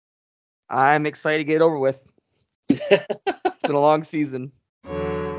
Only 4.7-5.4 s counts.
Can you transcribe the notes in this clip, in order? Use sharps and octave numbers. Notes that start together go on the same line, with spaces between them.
E2 D3 F#3 C#5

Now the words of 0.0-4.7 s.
I'm excited to get it over with. it's been a long season.